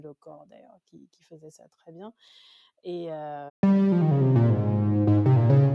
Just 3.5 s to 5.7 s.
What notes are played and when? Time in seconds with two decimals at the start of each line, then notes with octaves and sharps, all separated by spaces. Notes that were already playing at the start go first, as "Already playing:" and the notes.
3.63 G3
3.92 F3
4.01 D#3
4.11 C#3
4.21 C3
4.36 A#2
4.50 G#2
5.07 G#2
5.26 C3
5.36 A#2
5.50 C#3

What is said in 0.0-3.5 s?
le corps d'ailleurs, qui, faisait ça très bien. Et